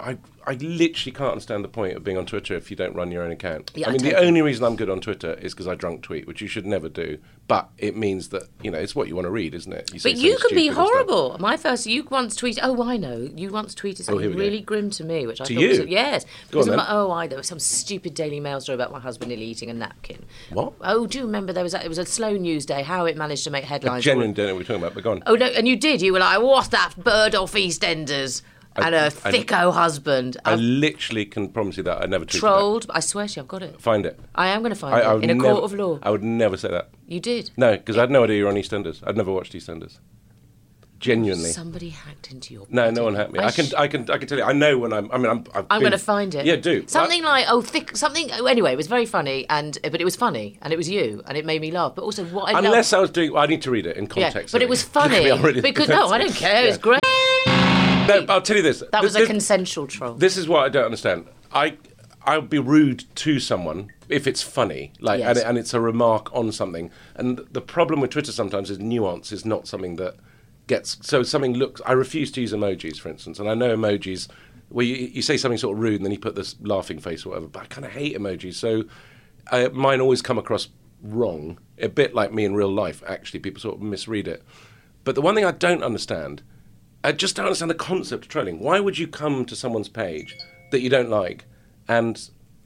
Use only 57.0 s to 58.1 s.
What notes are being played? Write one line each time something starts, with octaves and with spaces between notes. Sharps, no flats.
C5
C3 F#3